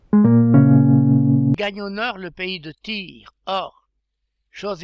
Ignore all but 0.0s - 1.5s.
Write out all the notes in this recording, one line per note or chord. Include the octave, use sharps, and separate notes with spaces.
G#3
A#2 A#3
C#3 C#4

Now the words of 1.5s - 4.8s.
gagne au nord le pays de Tyr. Or, chose